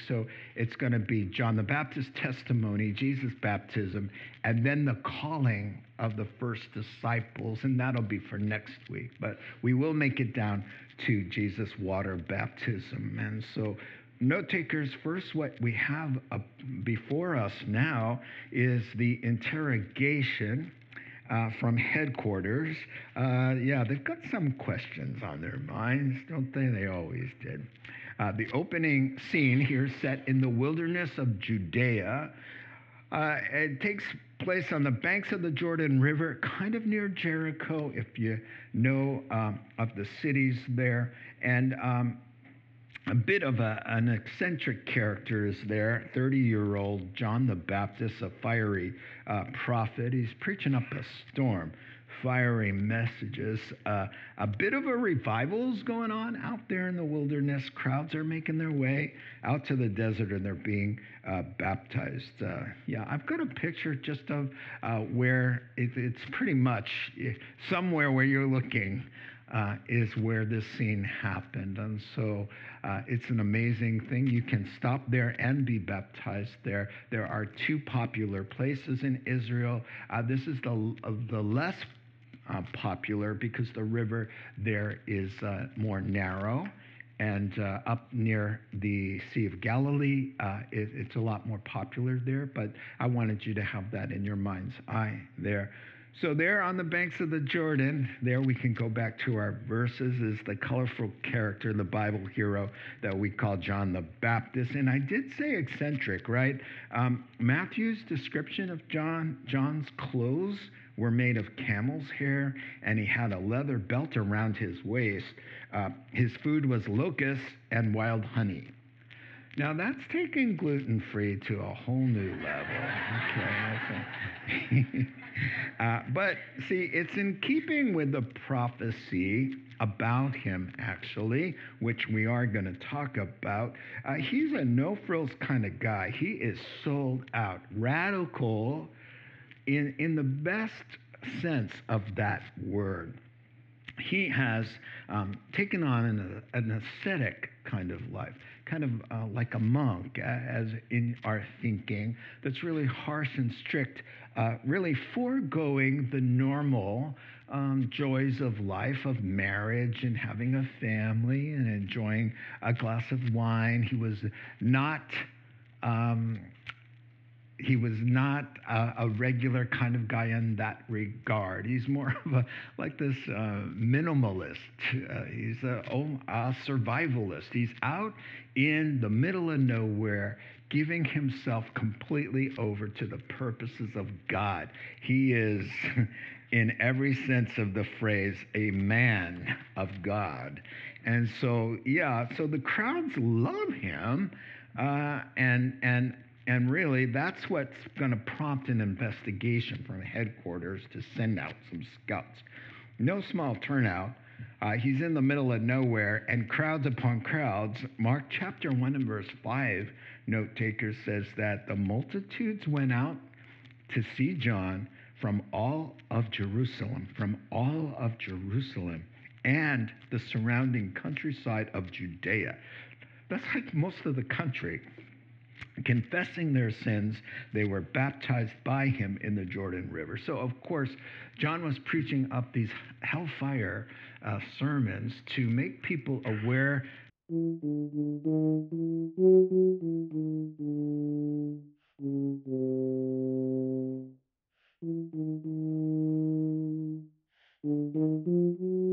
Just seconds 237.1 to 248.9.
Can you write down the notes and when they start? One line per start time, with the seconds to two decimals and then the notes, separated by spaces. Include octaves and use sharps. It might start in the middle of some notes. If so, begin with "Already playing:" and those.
237.31 E3
237.63 D3
237.94 D3
238.25 D#3
238.72 E3
239.19 F#3
239.51 F#3
239.82 E3
240.12 D#3
240.60 D3
242.01 C#3
242.47 C3
244.83 E3
245.13 D#3
245.45 D#3
247.64 D3
247.95 D#3
248.26 F3
248.58 F#3